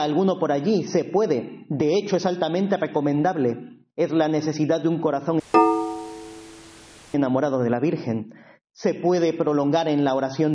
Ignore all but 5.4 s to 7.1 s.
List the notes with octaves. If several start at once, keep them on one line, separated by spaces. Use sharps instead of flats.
E4 A4 F#5 A#5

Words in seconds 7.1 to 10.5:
enamorado de la Virgen. Se puede prolongar en la oración